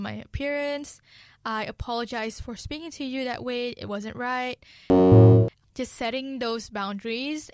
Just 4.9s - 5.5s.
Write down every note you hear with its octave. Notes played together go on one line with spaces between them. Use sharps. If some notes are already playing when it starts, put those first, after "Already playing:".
Already playing: F#2
A2